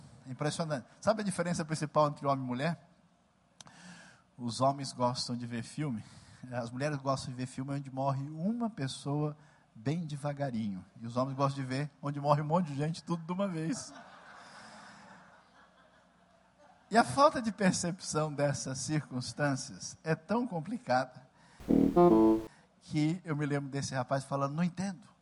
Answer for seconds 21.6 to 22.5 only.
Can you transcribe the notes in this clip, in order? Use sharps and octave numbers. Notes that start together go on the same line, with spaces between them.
D#1
F3
A2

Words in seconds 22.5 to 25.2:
que eu me lembro desse rapaz falando: não entendo,